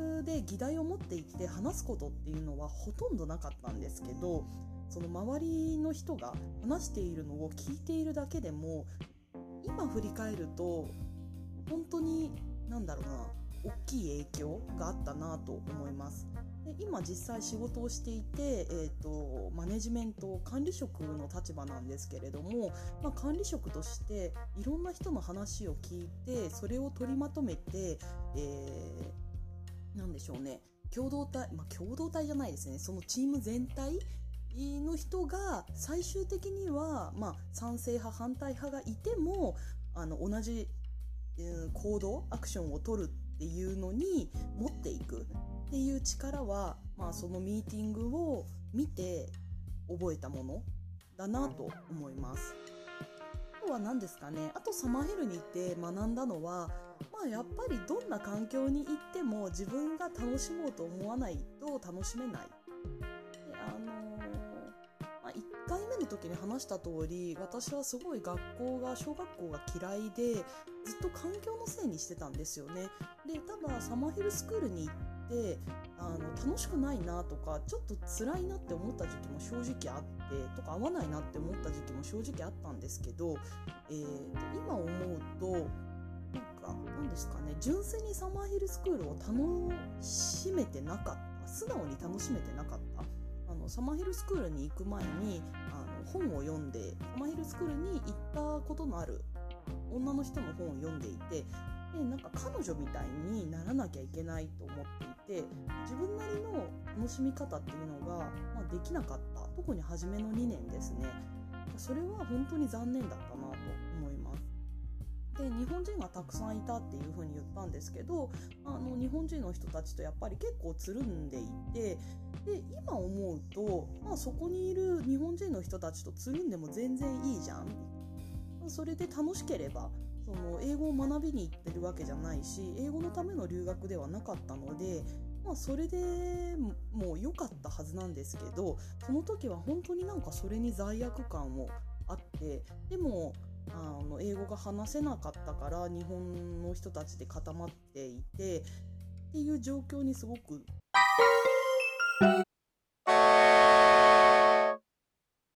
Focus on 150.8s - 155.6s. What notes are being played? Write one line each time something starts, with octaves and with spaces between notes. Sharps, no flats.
G5 B5 D6 D#6 A#6 B6
A#4 C#5 B5 C6 F6
C5
E7
F6
G3 F#4 E5 F#5
A3 F#4 C#5 D#5